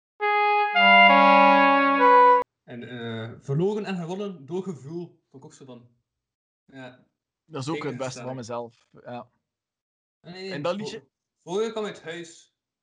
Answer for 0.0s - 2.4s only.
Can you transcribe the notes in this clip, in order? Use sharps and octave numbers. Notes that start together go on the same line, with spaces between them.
G#4
G3 F5
C#4
B4